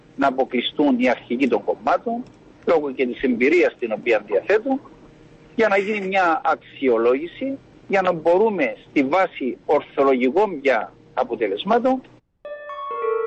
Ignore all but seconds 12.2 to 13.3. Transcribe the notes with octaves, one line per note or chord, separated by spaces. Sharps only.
D5
C#6
A#4
A4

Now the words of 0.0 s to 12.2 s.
να αποκλειστούν οι αρχηγοί των κομμάτων λόγω και της εμπειρίας την οποία διαθέτουν για να γίνει μια αξιολόγηση για να μπορούμε στη βάση ορθολογικών πια αποτελεσμάτων